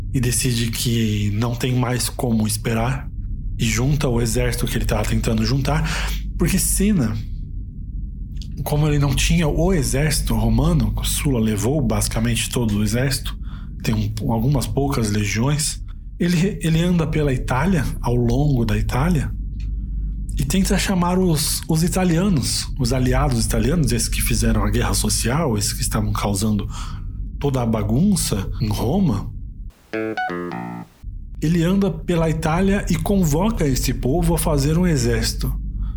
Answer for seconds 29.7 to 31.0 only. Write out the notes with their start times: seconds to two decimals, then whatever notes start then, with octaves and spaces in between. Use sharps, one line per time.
29.93 A2
30.17 F#5
30.29 F2
30.52 A#1